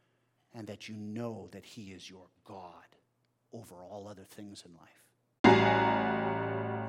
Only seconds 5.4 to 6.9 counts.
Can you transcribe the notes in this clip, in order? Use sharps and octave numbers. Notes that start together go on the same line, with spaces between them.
A1 G3 F#4 G#5 A#5 C7